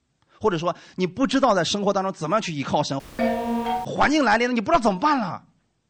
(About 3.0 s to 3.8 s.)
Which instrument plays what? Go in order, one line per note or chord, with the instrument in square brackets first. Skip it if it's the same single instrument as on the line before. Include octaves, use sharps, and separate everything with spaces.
[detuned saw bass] A#3 [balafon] C5 E5 F5
[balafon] F#5 A#5